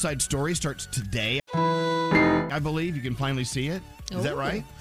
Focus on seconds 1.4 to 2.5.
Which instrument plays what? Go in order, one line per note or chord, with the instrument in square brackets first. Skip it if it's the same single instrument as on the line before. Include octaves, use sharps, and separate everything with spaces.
[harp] E3 E4 [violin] B4
[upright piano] F1 C7 [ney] D#4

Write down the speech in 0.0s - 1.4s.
Side Story starts today.